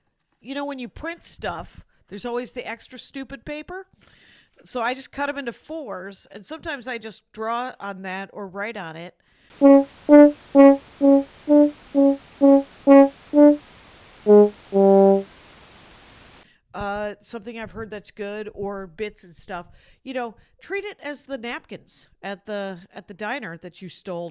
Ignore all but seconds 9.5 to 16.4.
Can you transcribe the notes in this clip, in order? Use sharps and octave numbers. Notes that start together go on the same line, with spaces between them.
C#4
D4
C#4
C#4
D4
C#4
C#4
C#4
D4
G#3
G3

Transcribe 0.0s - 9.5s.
you know when you print stuff there's always the extra stupid paper. So I just cut them into fours, and sometimes I just draw on that or write on it.